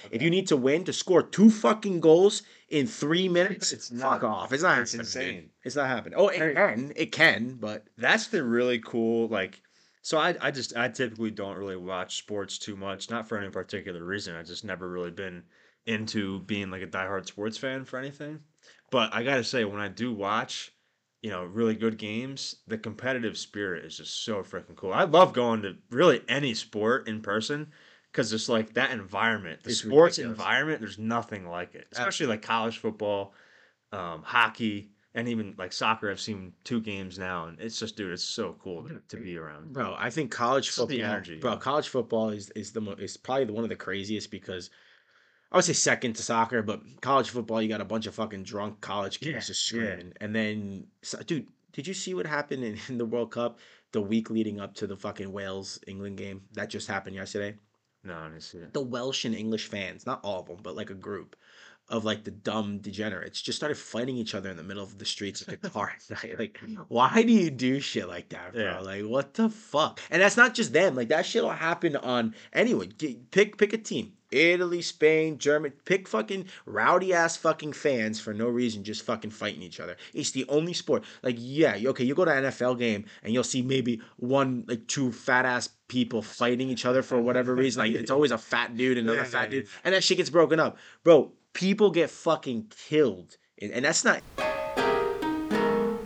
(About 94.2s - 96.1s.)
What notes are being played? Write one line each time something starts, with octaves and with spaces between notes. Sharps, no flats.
C#5 D#5 G5 A5
G4 G#4 A#4 E5 F5 G5
D#4
G#3 B3 A4 A#4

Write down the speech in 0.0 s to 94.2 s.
If you need to win to score two fucking goals in three minutes It's fuck not- off. It's not it's happening, insane. it's not happening. Oh it can. It can but that's the really cool like so I, I just i typically don't really watch sports too much not for any particular reason. I just never really been into being like a diehard sports fan for anything. But i gotta say when i do watch you know really good games the competitive spirit is just so freaking cool i love going to really any sport in person because it's like that environment the It's sports ridiculous. environment there's nothing like it especially like college football um, hockey and even like soccer i've seen two games now and it's just dude it's so cool to, to be around Bro, I think college football, energy, bro, yeah. college football is is the mo- is probably the, one of the craziest because I would say second to soccer, but college football you got a bunch of fucking drunk college kids Yeah, just yeah. screaming, and then so, dude, did you see what happened in, in the World Cup the week leading up to the fucking Wales England game that just happened yesterday? no i didn't see it The Welsh and English fans, not all of them, but like a group of like the dumb degenerates just started fighting each other in the middle of the streets of Qatar. like, why do you do shit like that, bro? Yeah. Like, what the fuck? And that's not just them. Like, that shit will happen on anyone. Pick pick a team. Italy, Spain, Germany. Pick fucking rowdy ass fucking fans for no reason, just fucking fighting each other. It's the only sport. Like, yeah, okay, you go to an NFL game and you'll see maybe one, like two fat ass people fighting each other for whatever reason. Like, it's always a fat dude and another Yeah, fat dude, and that shit gets broken up, bro. People get fucking killed, and, and that's not.